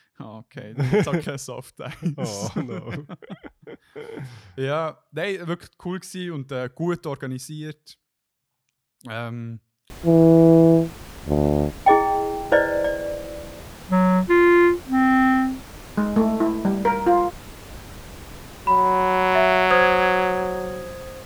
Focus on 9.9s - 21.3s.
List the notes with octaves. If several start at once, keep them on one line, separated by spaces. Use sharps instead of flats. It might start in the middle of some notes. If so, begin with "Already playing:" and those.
E3
D2
E4 G#4 D#5 G5
E4 B4 C5 D5 D#5
D5
F#3
F4
C4
G#3
A3
E4
G3
A#4
F4
F#3 B5
E5
C5 D#6 G#6